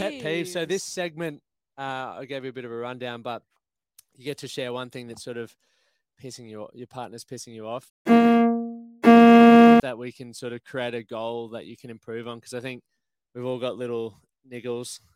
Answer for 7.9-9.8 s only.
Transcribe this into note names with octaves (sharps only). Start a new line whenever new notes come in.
A#3
A#3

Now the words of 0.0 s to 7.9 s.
Pet peeve. So this segment, uh, I gave you a bit of a rundown, but you get to share one thing that's sort of pissing you, your partner's pissing you off.